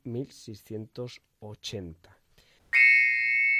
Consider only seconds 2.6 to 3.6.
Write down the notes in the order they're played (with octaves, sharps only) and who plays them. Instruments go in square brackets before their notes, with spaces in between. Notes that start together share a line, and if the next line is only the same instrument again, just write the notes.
[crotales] A#6 C7 C#7 D#7 E7